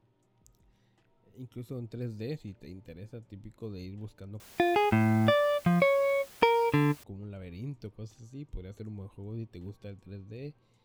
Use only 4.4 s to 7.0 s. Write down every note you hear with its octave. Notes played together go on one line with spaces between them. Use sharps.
F4
G#4
A2
D5
F3
C#5
A#4
D3